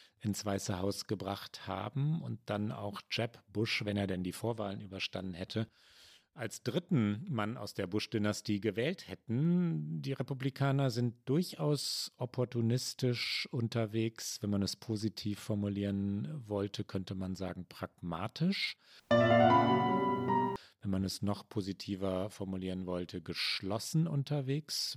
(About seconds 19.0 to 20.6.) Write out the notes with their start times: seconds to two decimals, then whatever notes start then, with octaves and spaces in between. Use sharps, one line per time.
19.11 A#2 D5
19.20 E5
19.30 A#2 F5
19.40 F#5
19.50 C#3 B5
19.69 F#3
19.89 G3
20.08 B2
20.28 G3 A#5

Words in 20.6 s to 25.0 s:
Wenn man es noch positiver formulieren wollte, geschlossen unterwegs.